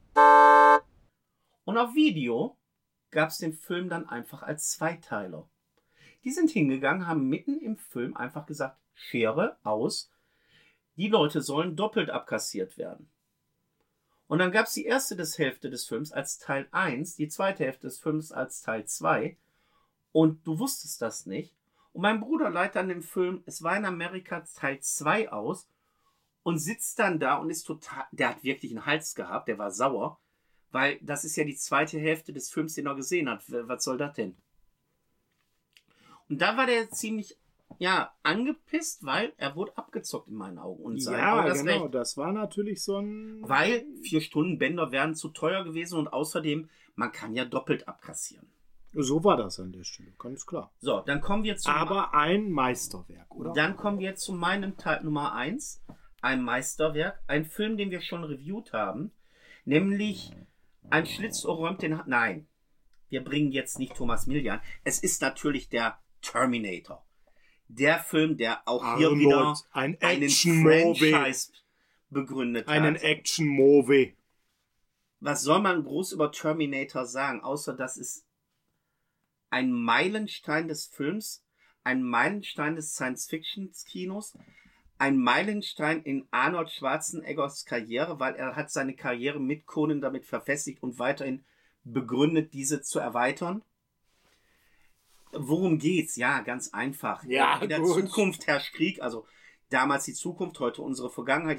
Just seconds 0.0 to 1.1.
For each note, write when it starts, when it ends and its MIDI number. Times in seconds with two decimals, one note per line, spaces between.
0.17 0.75 62
0.17 0.75 69
0.17 0.75 72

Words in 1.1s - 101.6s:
und auf Video gab es den Film dann einfach als Zweiteiler. Die sind hingegangen, haben mitten im Film einfach gesagt, Schere aus, die Leute sollen doppelt abkassiert werden. Und dann gab es die erste des Hälfte des Films als Teil 1, die zweite Hälfte des Films als Teil 2 und du wusstest das nicht. Und mein Bruder leitet dann den Film Es war in Amerika Teil 2 aus und sitzt dann da und ist total, der hat wirklich einen Hals gehabt, der war sauer, weil das ist ja die zweite Hälfte des Films, den er gesehen hat. Was soll das denn? Und da war der ziemlich, ja, angepisst, weil er wurde abgezockt in meinen Augen. Und Ja, das genau. Recht. Das war natürlich so ein. Weil vier Stunden Bänder wären zu teuer gewesen und außerdem, man kann ja doppelt abkassieren. So war das an der Stelle, ganz klar. So, dann kommen wir zu Aber ein Meisterwerk, oder? Dann kommen wir zu meinem Teil Nummer eins, ein Meisterwerk, ein Film, den wir schon reviewt haben, nämlich ein Schlitzohr räumt den... Ha Nein, wir bringen jetzt nicht Thomas Millian. Es ist natürlich der Terminator. Der Film, der auch hier Arnold, wieder ein einen. Franchise begründet Einen hat. Action-Movie. Was soll man groß über Terminator sagen, außer dass es ein Meilenstein des Films, ein Meilenstein des Science-Fiction-Kinos, ein Meilenstein in Arnold Schwarzeneggers Karriere, weil er hat seine Karriere mit Conan damit verfestigt und weiterhin begründet, diese zu erweitern. Worum geht's? Ja, ganz einfach. Ja, in der gut. Zukunft herrscht Krieg, also damals die Zukunft, heute unsere Vergangenheit.